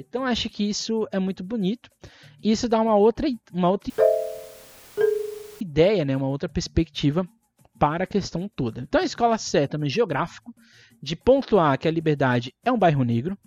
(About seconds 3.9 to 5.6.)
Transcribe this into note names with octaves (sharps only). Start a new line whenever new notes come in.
A4 C5 D#5 E5
G#4 A4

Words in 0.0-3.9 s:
Então acho que isso é muito bonito e isso dá uma outra, uma outra